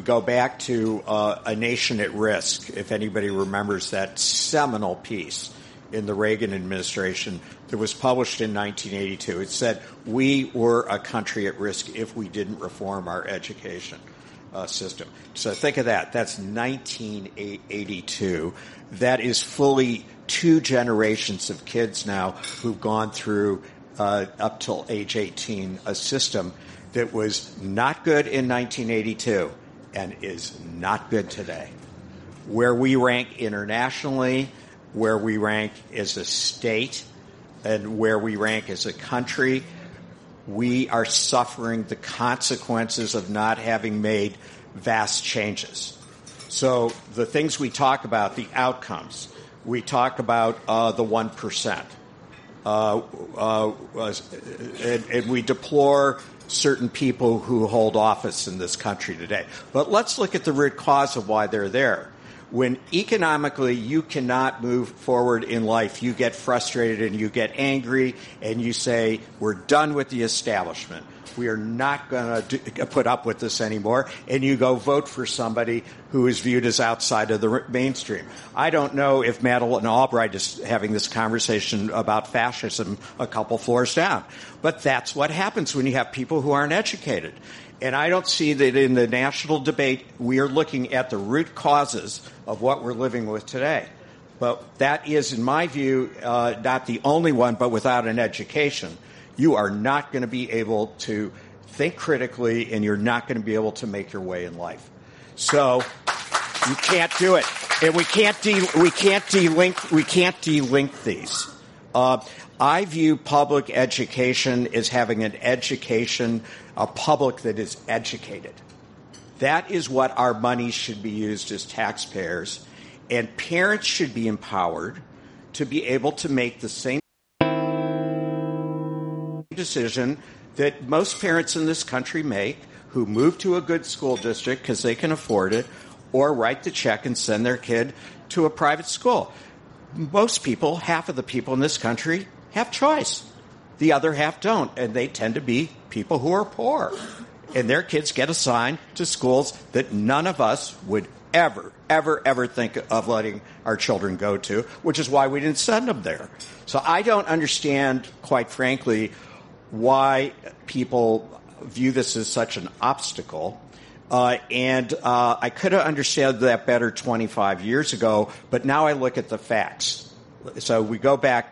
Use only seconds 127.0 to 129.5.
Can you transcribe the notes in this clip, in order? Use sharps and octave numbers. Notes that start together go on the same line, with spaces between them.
D#3 C4 E4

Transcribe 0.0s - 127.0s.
go back to a nation at risk, if anybody remembers that seminal piece in the Reagan administration that was published in 1982. It said we were a country at risk if we didn't reform our education uh, system. So think of that. That's 1982. That is fully two generations of kids now who've gone through uh, up till age 18 a system that was not good in 1982 and is not good today. Where we rank internationally, where we rank as a state and where we rank as a country, we are suffering the consequences of not having made vast changes. So the things we talk about, the outcomes, we talk about uh, the 1%. Uh, uh, and, and we deplore certain people who hold office in this country today. But let's look at the root cause of why they're there when economically you cannot move forward in life, you get frustrated and you get angry and you say, we're done with the establishment. We are not going to put up with this anymore. And you go vote for somebody who is viewed as outside of the mainstream. I don't know if Madeleine Albright is having this conversation about fascism a couple floors down. But that's what happens when you have people who aren't educated. And I don't see that in the national debate we are looking at the root causes of what we're living with today. But that is, in my view, uh, not the only one, but without an education, you are not going to be able to think critically and you're not going to be able to make your way in life. So you can't do it. And we can't, de- we can't delink, we can't delink these. Uh, I view public education as having an education, a public that is educated. That is what our money should be used as taxpayers. And parents should be empowered to be able to make the same